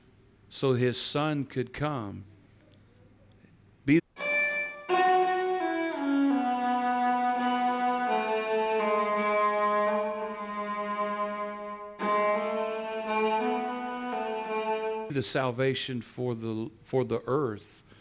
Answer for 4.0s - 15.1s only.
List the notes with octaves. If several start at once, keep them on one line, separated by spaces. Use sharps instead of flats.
D5
F#4
F#4
E4
C#4
B3
B3
A3
G#3
G#3
A3
G#3
G#3
A3
A3
B3
A3
A3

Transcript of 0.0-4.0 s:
so his son could come, be